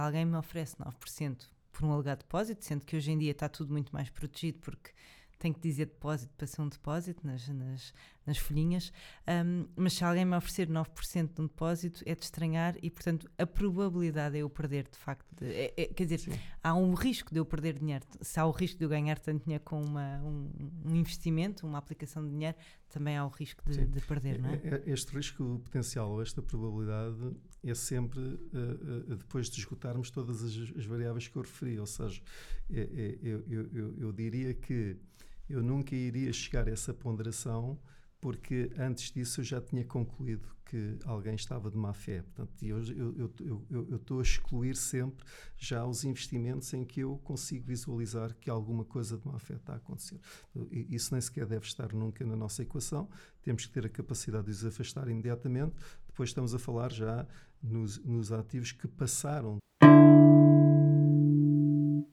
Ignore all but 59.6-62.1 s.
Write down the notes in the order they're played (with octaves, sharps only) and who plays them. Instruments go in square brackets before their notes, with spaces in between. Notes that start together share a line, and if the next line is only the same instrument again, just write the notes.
[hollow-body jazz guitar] D3 E4